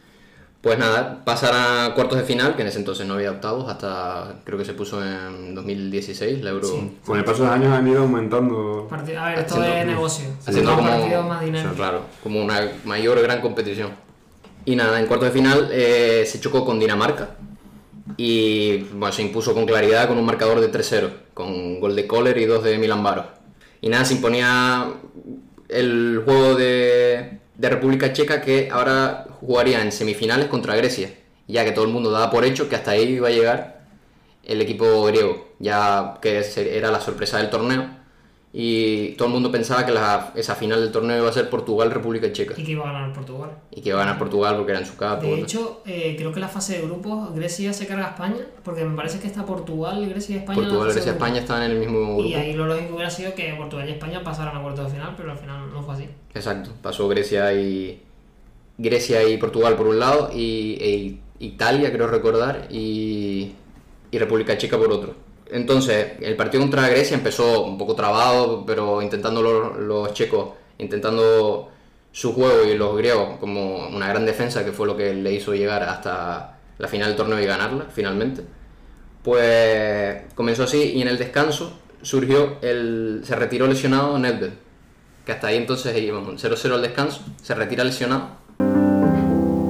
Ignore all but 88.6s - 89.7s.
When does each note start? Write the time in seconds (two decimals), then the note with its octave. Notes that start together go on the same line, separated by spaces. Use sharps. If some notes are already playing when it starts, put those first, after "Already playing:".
Already playing: G2 G3 C4 D4
88.75 G2 D4
89.02 E2 C4
89.30 E3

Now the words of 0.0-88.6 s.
Pues nada, pasar a cuartos de final, que en ese entonces no había octavos, hasta creo que se puso en 2016, la Euro. Con el paso de años han ido aumentando. a ver, esto es negocio. Haciendo como, más dinero. claro, como una mayor gran competición. Y nada, en cuartos de final eh, se chocó con Dinamarca y bueno, se impuso con claridad con un marcador de 3-0, con gol de Kohler y dos de Milan Baro. Y nada, se imponía el juego de, de República Checa que ahora jugaría en semifinales contra Grecia, ya que todo el mundo daba por hecho que hasta ahí iba a llegar el equipo griego, ya que era la sorpresa del torneo. Y todo el mundo pensaba que esa final del torneo iba a ser Portugal-República Checa. Y que iba a ganar Portugal. Y que iba a ganar Portugal porque era en su campo. De hecho, eh, creo que la fase de grupos Grecia se carga a España, porque me parece que está Portugal, Grecia y España. Portugal, Grecia y España estaban en el mismo grupo. Y ahí lo lógico hubiera sido que Portugal y España pasaran a cuartos de final, pero al final no fue así. Exacto, pasó Grecia y, Grecia y Portugal por un lado, y, e Italia, creo recordar, y, República Checa por otro. Entonces, el partido contra Grecia empezó un poco trabado, pero intentando los, checos, intentando su juego y los griegos como una gran defensa, que fue lo que le hizo llegar hasta la final del torneo y ganarla finalmente. Pues comenzó así y en el descanso surgió el. se retiró lesionado Nedved, que hasta ahí entonces íbamos 0-0 al descanso, se retira lesionado